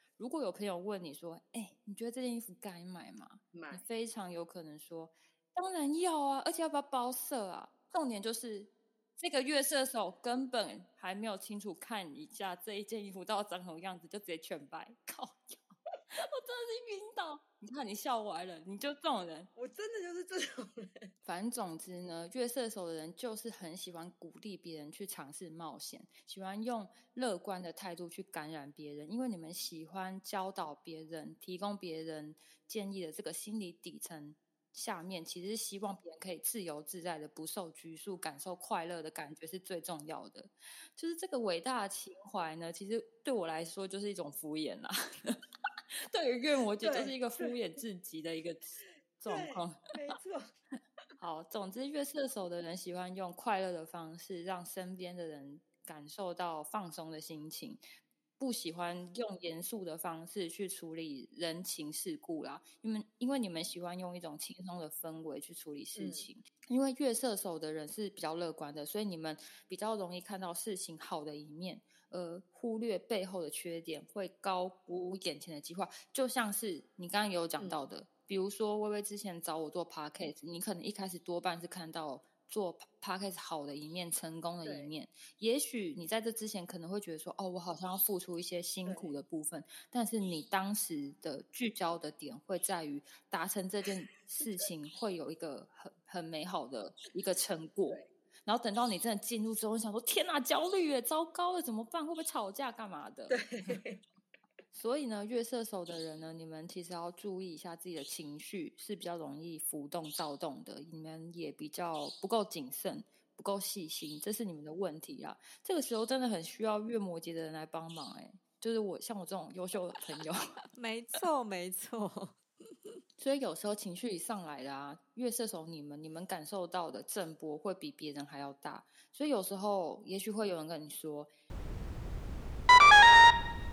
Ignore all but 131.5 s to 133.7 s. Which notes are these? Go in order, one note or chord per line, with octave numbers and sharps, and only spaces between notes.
B5
D6
G#5
A#5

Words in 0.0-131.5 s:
如果有朋友问你说：“哎、你觉得这件衣服该买吗？”你买非常有可能说：“当然要啊，而且要不要包色啊？”重点就是这个月射手根本还没有清楚看一下这一件衣服到底长什么样子，就直接全白，靠腰！我真的是晕倒。你看你笑歪了，你就这种人。我真的就是这种人。反正总之呢，月射手的人就是很喜欢鼓励别人去尝试冒险，喜欢用乐观的态度去感染别人，因为你们喜欢教导别人、提供别人建议的这个心理底层。下面其实是希望别人可以自由自在的、不受拘束、感受快乐的感觉是最重要的。就是这个伟大的情怀呢，其实对我来说就是一种敷衍啦。对于月摩羯，就是一个敷衍至极的一个状况。没错，好，总之，月射手的人喜欢用快乐的方式让身边的人感受到放松的心情，不喜欢用严肃的方式去处理人情世故啦。因们因为你们喜欢用一种轻松的氛围去处理事情。因为月射手的人是比较乐观的，所以你们比较容易看到事情好的一面，而忽略背后的缺点，会高估眼前的计划。就像是你刚刚有讲到的，比如说微微之前找我做 podcast，你可能一开始多半是看到 做 podcast 好的一面、成功的一面。也许你在这之前可能会觉得说，哦，我好像要付出一些辛苦的部分，但是你当时的聚焦的点会在于达成这件事情会有一个很很美好的一个成果。然后等到你真的进入之后，你想说天哪，焦虑耶，糟糕了，怎么办？会不会吵架干嘛的？对，所以呢，月射手的人呢，你们其实要注意一下自己的情绪是比较容易浮动躁动的，你们也比较不够谨慎、不够细心，这是你们的问题啊。这个时候真的很需要月摩羯的人来帮忙、欸，就是我像我这种优秀的朋友，没错，没错。所以有时候情绪一上来啦啊，月射手你们你们感受到的震波会比别人还要大，所以有时候也许会有人跟你说。